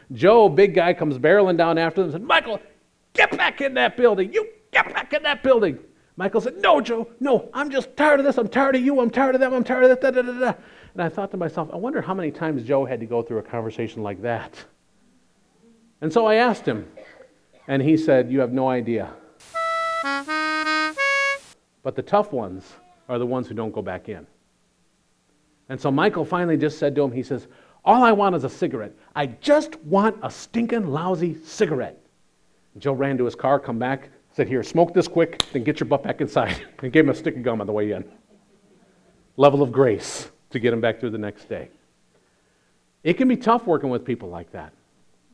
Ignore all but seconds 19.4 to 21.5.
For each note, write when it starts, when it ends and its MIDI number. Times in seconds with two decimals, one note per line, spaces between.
19.55 19.99 76
20.04 20.19 61
20.28 20.60 63
20.65 20.87 63
20.98 21.33 73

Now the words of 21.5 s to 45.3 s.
But the tough ones are the ones who don't go back in. And so Michael finally just said to him, He says, All I want is a cigarette. I just want a stinking lousy cigarette. And Joe ran to his car, come back, said, Here, smoke this quick, then get your butt back inside. And gave him a stick of gum on the way in. Level of grace to get him back through the next day. It can be tough working with people like that.